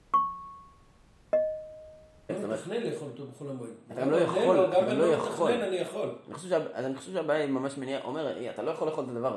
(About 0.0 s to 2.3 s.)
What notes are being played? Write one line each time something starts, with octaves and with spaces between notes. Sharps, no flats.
C#6
D#5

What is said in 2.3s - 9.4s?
אני אומרת, מתכנן לאכול אותו בחול המועד. אתה גם לא יכול, אתה גם לא לא יכול. מתכנן אני יכול. אני חושב, שה... אז אני חושב שהבעיה היא ממש מניעה, אומר, "אי, אתה לא יכול לאכול את הדבר